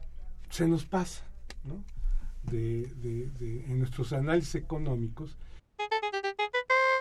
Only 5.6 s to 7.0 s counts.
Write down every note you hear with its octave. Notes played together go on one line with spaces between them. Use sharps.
G#4
A4
G#4
G4
G4
G#4
B4
C5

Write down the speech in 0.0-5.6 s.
se nos pasa ¿no? De, en nuestros análisis económicos